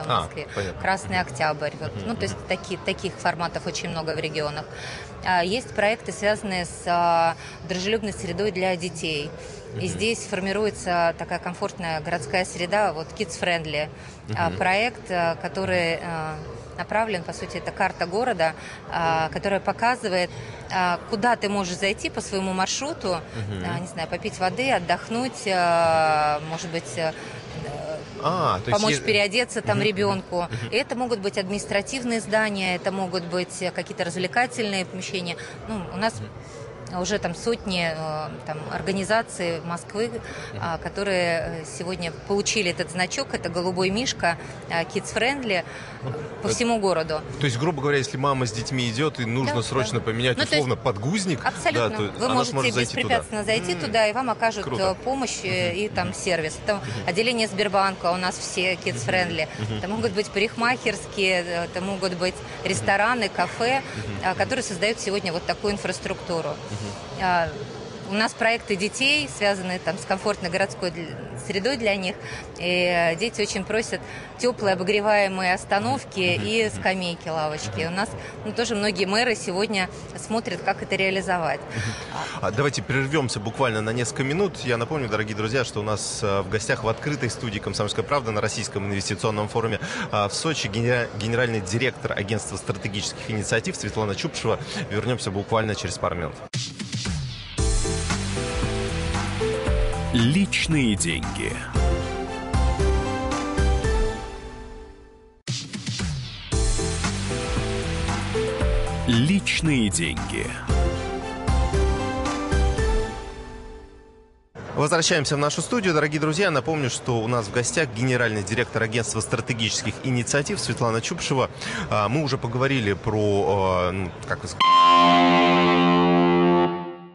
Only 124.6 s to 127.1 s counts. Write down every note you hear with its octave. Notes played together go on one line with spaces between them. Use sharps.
F2 C6